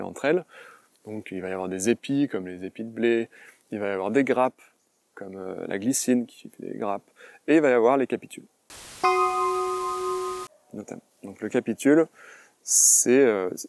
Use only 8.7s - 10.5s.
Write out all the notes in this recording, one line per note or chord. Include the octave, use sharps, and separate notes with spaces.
F#4 C6 D#6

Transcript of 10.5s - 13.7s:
notamment. Donc le capitule, c'est, euh,